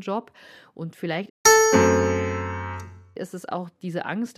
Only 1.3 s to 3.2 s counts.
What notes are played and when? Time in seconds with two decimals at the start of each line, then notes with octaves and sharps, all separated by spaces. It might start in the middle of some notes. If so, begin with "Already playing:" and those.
1.46 A4
1.72 F#2 A3 C4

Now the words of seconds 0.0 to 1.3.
Job. Und vielleicht